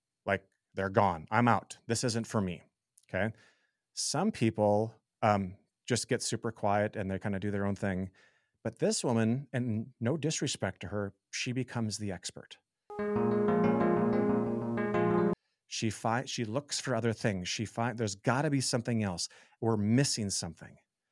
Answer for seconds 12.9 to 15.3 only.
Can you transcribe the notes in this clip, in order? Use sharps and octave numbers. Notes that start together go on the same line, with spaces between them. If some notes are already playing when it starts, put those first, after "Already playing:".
Already playing: G#4
G#3
A#2
G#3
A#2 F3 F4
A#2 C#4
F3 G#3 F4
A#2
G#3 C4
A#2
A#2
A#2
G#3
F3 G#3 F4
F3 G#4
G3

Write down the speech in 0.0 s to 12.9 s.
like they're gone i'm out this isn't for me okay? Some people um, just get super quiet and they kind of do their own thing but this woman and no disrespect to her she becomes the expert